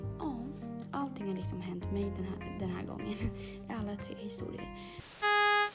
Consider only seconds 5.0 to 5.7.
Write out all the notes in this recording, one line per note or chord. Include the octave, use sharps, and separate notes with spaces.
G#4